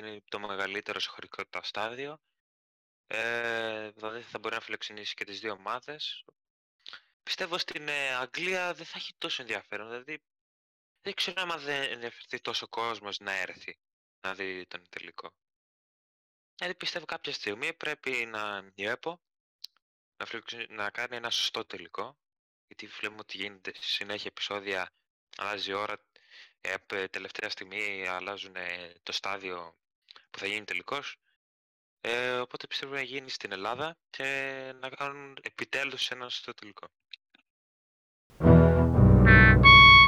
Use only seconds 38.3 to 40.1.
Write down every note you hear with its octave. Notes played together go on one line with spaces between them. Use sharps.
E2 B2 E3
F#1 B1 G2
A3
C#6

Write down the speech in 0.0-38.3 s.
είναι το μεγαλύτερο σε χωρικότητα στάδιο. Ε, δηλαδή θα μπορεί να φιλοξενήσει και τις δύο ομάδες. Πιστεύω στην ε, Αγγλία δεν θα έχει τόσο ενδιαφέρον. Δηλαδή δεν ξέρω αν δεν ενδιαφερθεί τόσο κόσμος να έρθει να δει τον τελικό. Δηλαδή πιστεύω κάποια στιγμή πρέπει να νιέπω να, να κάνει ένα σωστό τελικό γιατί βλέπουμε ότι γίνεται συνέχεια επεισόδια αλλάζει η ώρα ε, τελευταία στιγμή αλλάζουν το στάδιο που θα γίνει τελικός ε, οπότε πιστεύω να γίνει στην Ελλάδα και να κάνουν επιτέλους ένα σωστό τελικό.